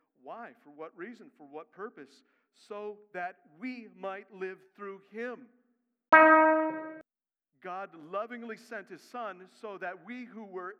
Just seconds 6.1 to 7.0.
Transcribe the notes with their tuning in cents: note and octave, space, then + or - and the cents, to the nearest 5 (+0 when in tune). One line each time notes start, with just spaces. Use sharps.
D#4 +20